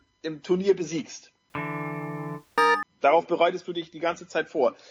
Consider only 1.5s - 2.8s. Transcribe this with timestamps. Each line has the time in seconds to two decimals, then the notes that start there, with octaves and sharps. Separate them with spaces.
1.55 D3 E3
2.58 D4 A#4 D#6 A6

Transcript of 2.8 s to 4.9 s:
Darauf bereitest du dich die ganze Zeit vor.